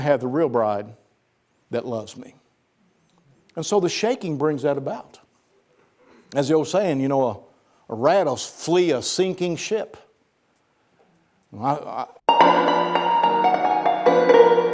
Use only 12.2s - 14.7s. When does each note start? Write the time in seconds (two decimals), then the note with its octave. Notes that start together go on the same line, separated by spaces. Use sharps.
12.29 A#5
12.40 F3 B3 D4 B5
12.68 B5
12.95 A#5
13.23 D#3 F#3 A#3 A#5
13.44 F#5
13.54 F#5
13.65 G#5
13.86 F5
14.06 F3 B3 D4 B4
14.29 B4
14.34 A#4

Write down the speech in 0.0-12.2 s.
to have the real bride that loves me. And so the shaking brings that about. As the old saying, you know, a, a rat will flee a sinking ship. I,